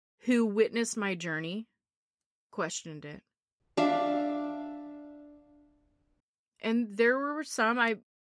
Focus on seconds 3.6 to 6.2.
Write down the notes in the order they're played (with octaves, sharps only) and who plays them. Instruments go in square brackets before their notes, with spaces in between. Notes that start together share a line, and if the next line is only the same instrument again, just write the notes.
[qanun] D4 E5 F5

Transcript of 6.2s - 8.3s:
And there were some I